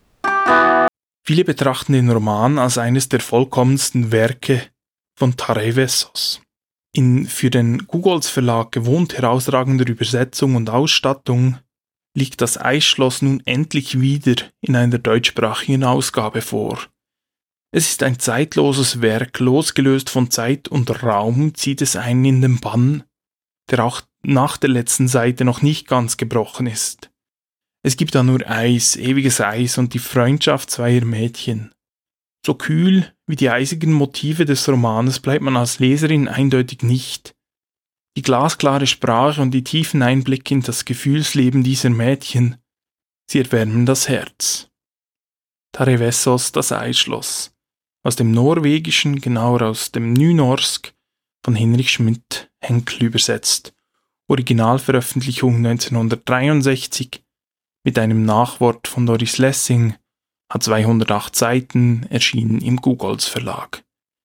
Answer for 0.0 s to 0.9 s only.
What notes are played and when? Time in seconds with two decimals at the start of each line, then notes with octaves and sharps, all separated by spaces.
0.24 G4 D6
0.46 E3 B3 F#4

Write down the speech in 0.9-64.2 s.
Viele betrachten den Roman als eines der vollkommensten Werke von Tarei Vessos. In für den Googles Verlag gewohnt herausragender Übersetzung und Ausstattung liegt das Eisschloss nun endlich wieder in einer deutschsprachigen Ausgabe vor. Es ist ein zeitloses Werk, losgelöst von Zeit und Raum zieht es einen in den Bann, der auch nach der letzten Seite noch nicht ganz gebrochen ist. Es gibt da nur Eis, ewiges Eis und die Freundschaft zweier Mädchen. So kühl wie die eisigen Motive des Romanes bleibt man als Leserin eindeutig nicht. Die glasklare Sprache und die tiefen Einblicke in das Gefühlsleben dieser Mädchen, sie erwärmen das Herz. Tarevessos das Eisschloss. Aus dem Norwegischen, genauer aus dem Nynorsk, von Hinrich Schmidt Henkel übersetzt. Originalveröffentlichung 1963 mit einem Nachwort von Doris Lessing, hat 208 Seiten, erschienen im Googles Verlag.